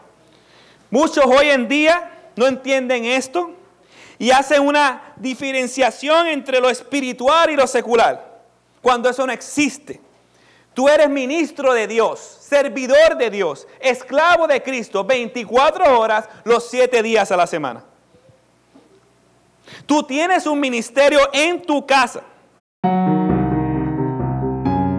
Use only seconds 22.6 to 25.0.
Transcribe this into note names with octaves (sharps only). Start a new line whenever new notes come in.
F#3 F#5
D#3
C2
D#3
C3
C3
C2
C3
F#2 G#5